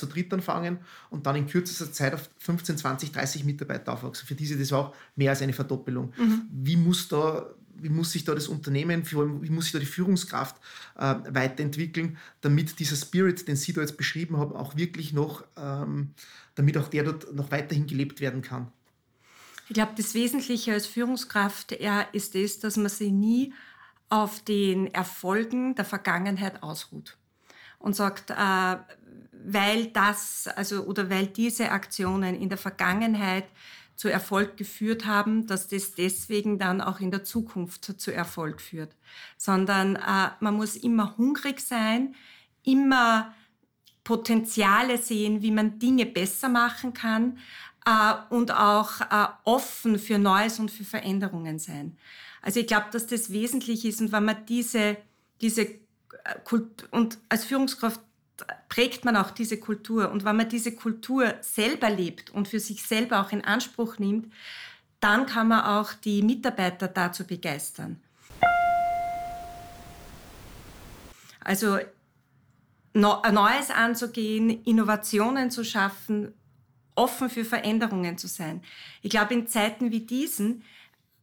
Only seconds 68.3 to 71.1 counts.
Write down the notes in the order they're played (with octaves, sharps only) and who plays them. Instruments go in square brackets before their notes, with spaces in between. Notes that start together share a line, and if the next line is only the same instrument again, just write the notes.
[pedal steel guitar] F5 F6